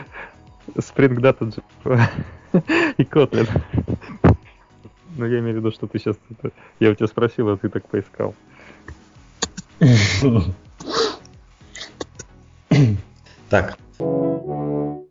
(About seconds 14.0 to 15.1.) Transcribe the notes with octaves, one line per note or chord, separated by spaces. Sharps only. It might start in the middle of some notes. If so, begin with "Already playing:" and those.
Already playing: F#2 C#3 E3
E4
D2 D3 F#4
F#4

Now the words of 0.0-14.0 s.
Spring Data и Kotlin. Ну, я имею в виду, что ты сейчас... Я у тебя спросил, а ты так поискал. Так,